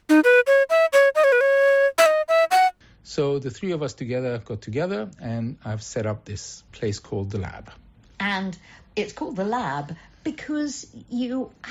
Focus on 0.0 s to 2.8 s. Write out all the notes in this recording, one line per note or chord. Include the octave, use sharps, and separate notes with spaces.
D#4
B4
C#5
E5
C#5
D#5
C#5
B4
C#5
E5
D#5
E5
F#5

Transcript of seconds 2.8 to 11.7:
So the three of us together got together and I've set up this place called The Lab. And it's called The Lab because you